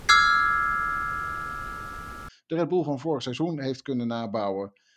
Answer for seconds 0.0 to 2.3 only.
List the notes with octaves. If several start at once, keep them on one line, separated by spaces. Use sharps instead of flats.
D6 E6 F6 G#6 C7